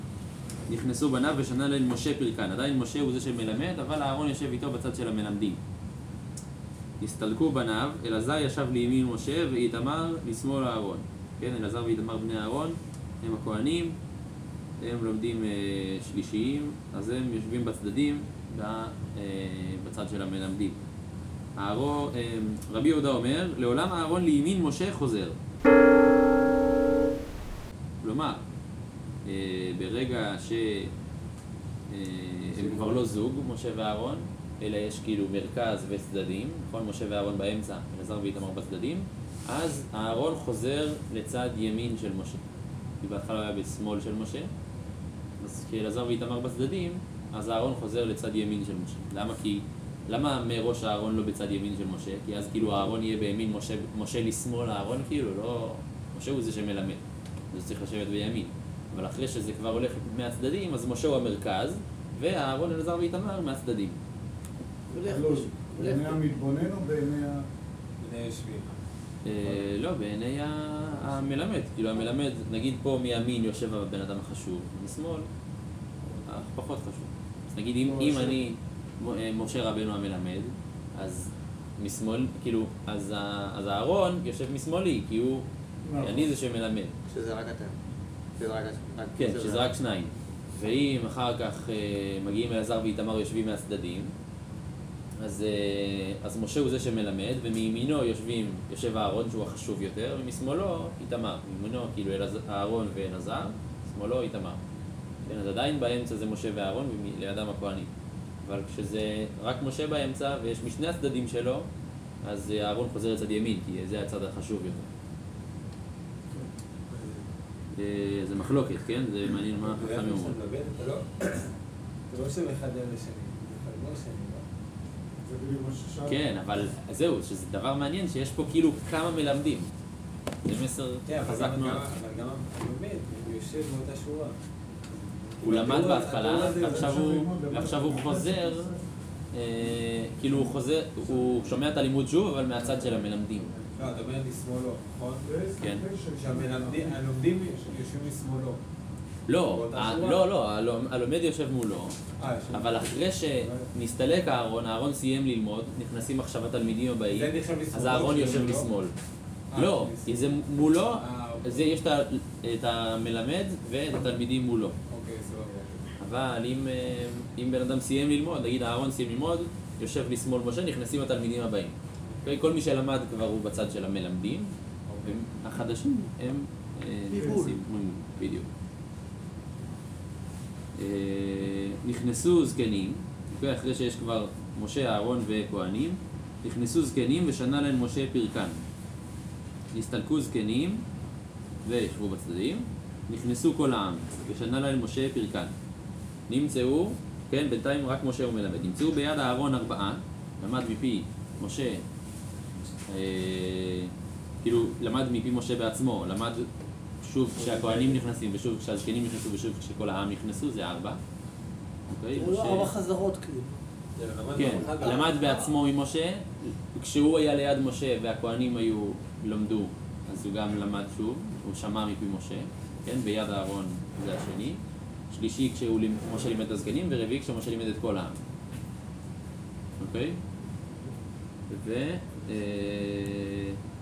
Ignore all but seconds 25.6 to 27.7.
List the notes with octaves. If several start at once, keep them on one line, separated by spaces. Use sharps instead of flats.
C4 D4 A4 A#4 C#5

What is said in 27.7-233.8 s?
כלומר, אה, ברגע שהם כבר לא זוג, משה ואהרון, אלא יש כאילו מרכז וצדדים, נכון? משה ואהרון באמצע, אלעזר ואיתמר בצדדים, אז אהרון חוזר לצד ימין של משה. כי בהתחלה הוא היה בשמאל של משה, אז כשאלעזר ואיתמר בצדדים, אז אהרון חוזר לצד ימין של משה. למה? כי... למה מראש אהרון לא בצד ימין של משה? כי אז כאילו אהרון יהיה בימין, משה, משה לשמאל אהרון כאילו, לא... משה הוא זה שמלמד, אז צריך לשבת בימין. אבל אחרי שזה כבר הולך מהצדדים, אז משה הוא המרכז, ואהרון, אלעזר ואיתמר מהצדדים. הולך לא, הולך- בעיני המתבונן או בעיני ה... יושבים. אה, לא, בעיני המלמד. כאילו המלמד, נגיד פה מימין יושב הבן אדם החשוב, משמאל, אה, פחות חשוב. אז נגיד אם, אם אני אה, משה רבנו המלמד, אז משמאל, כאילו, אז, אהרון יושב משמאלי, כי הוא, נכון. אני זה שמלמד. שזה רק אתם. שזה רק... רק- כן, שזה רק שניים. ואם אחר כך אה, מגיעים אלעזר ואיתמר יושבים מהצדדים, אז, אה, אז משה הוא זה שמלמד, ומימינו יושבים, יושב אהרון שהוא החשוב יותר, ומשמאלו איתמר. מימינו כאילו אהרון ואלעזר, שמאלו איתמר. כן, אז עדיין באמצע זה משה ואהרון, ולידם הכהנים. אבל כשזה רק משה באמצע, ויש משני הצדדים שלו, אז אה, אהרון חוזר לצד ימין, כי זה הצד החשוב יותר. אה, זה מחלוקת, כן? זה מעניין מה חכמים אומרים. אתה לא לא שם אחד על השני, זה לא בדיוק מה ששאלתי. כן, אבל זהו, שזה דבר מעניין שיש פה כאילו כמה מלמדים. זה מסר כן, חזק מאוד. אבל גם הלומד, הוא יושב באותה שורה. הוא למד בהתחלה, הוא-. ועכשיו הוא חוזר, אה, כאילו הוא חוזר, הוא שומע את הלימוד שוב, אבל מהצד של המלמדים. לא, אתה אומר לשמאלו, נכון? כן. שהמלמדים, הלומדים יושבים משמאלו. לא? לא, לא, הלומ- הלומד יושב מולו, אה, יושב. אבל אחרי שנסתלק אהרון, אהרון סיים ללמוד, נכנסים עכשיו התלמידים הבאים, לשמאלו אז אהרון יושב מולו? לשמאל. אה, לא, זה כי זה מולו, אה, אוקיי. זה יש את המלמד ואת התלמידים מולו. אוקיי, סבבה. אבל אם, אם בן אדם סיים ללמוד, נגיד אהרון סיים ללמוד, יושב לשמאל משה, נכנסים התלמידים הבאים. אוקיי? כל מי שלמד כבר הוא בצד של המלמדים, אוקיי. והחדשים הם אה, בדיוק. אה, נכנסו זקנים, אוקיי? אחרי שיש כבר משה, אהרון וכהנים, נכנסו זקנים ושנה להם משה פרקן. נסתלקו זקנים וישבו בצדדים, נכנסו כל העם, ושנה להם משה פרקן. נמצאו, כן, בינתיים רק משה הוא מלמד. נמצאו ביד אהרון ארבעה, למד מפי משה, כאילו, למד מפי משה בעצמו, למד שוב כשהכהנים נכנסים, ושוב כשהזקנים נכנסו, ושוב כשכל העם נכנסו, זה ארבע. אוקיי? היו משה- ארבע חזרות כאילו. כן, למד בעצמו ממשה, כשהוא היה ליד משה והכהנים היו, למדו, אז הוא גם למד שוב, הוא שמע מפי משה, כן, ביד אהרון זה השני, שלישי כשהוא לימ- משה לימד את הזקנים, ורביעי כשמשה לימד את כל העם, אוקיי? ו... אה,